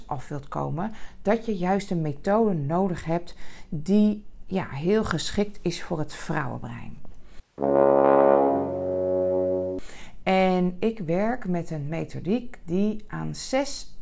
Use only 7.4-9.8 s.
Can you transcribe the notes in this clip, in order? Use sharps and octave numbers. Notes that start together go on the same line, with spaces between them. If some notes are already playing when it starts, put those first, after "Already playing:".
C#2
F#2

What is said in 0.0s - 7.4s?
af wilt komen, dat je juist een methode nodig hebt die ja, heel geschikt is voor het vrouwenbrein.